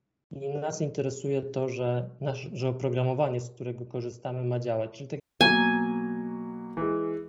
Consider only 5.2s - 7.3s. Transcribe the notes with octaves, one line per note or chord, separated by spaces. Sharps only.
B2 F#3 A#3 G#5
E3 G#3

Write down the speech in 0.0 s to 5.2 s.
i nas interesuje to, że, nasz, że oprogramowanie, z którego korzystamy, ma działać, czyli tak